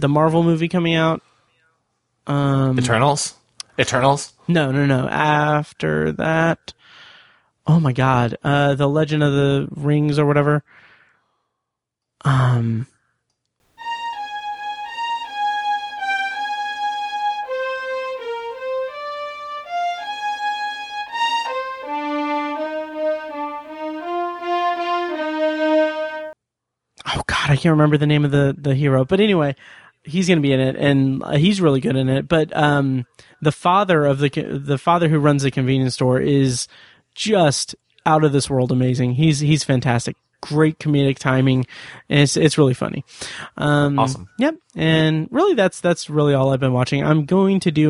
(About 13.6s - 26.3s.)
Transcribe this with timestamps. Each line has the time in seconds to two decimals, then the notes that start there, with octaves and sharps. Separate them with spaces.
13.81 A#5
14.18 G#5
14.55 G#5
14.91 A#5
15.27 G#5
16.01 G5
16.37 G#5
17.47 C5
18.21 A#4
18.57 C5
18.93 D5
19.67 F5
20.03 G#5
21.12 A#5
21.49 C5
21.86 D4
22.59 D#4
22.95 D#4
23.32 D4
23.69 D#4
24.05 F4
24.42 F4
24.79 F4
25.14 D#4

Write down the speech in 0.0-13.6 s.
the Marvel movie coming out. Um, Eternals? Eternals? no, no, no. After that, oh my god, uh, the Legend of the Rings or whatever. Um,